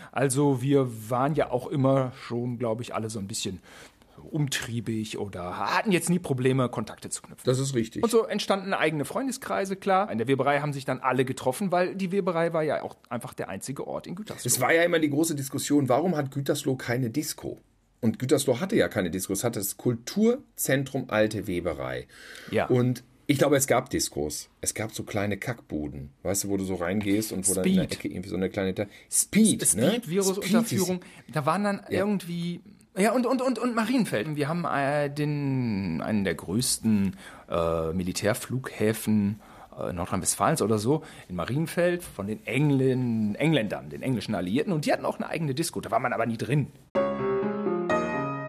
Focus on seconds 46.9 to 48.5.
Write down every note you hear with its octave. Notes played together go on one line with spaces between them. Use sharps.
C#2 C#5
C3
G#3
F3
D#2 D#5
C#3